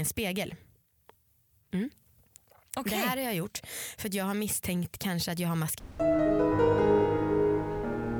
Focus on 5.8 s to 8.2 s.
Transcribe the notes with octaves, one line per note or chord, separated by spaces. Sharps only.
D#3 E5
D#5
G#3
B4
G#1
A#4
G#1 G#4
D#3
G#3
G#3
A#2